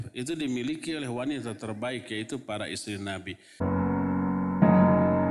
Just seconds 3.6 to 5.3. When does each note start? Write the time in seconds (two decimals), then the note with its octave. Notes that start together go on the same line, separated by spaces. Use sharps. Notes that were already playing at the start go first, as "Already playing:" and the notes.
Already playing: F#1 F#2 F#3 B3
4.62 F#1 F#2 F#3 D#4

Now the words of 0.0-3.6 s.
Itu dimiliki oleh wanita terbaik yaitu para istri Nabi.